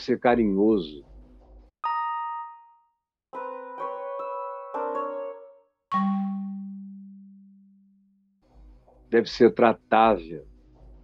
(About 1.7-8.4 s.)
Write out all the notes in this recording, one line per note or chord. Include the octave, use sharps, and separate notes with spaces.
A#5 D#6
C4 B4 A#5
B4 C#5 G5
E6
C4 D4 A#4
C#5
G3 C#6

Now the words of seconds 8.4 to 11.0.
deve ser tratável,